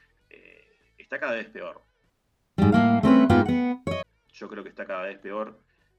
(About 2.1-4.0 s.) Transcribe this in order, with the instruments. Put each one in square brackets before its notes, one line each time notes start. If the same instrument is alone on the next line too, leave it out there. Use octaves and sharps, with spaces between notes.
[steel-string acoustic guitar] G#2 G3
A2 A#3 F5
A3 C4 C#4 B4
G#2 A#3 B3 F4 B4 G5
B3 F#5
C#5 D#5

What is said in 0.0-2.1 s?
eh, está cada vez peor.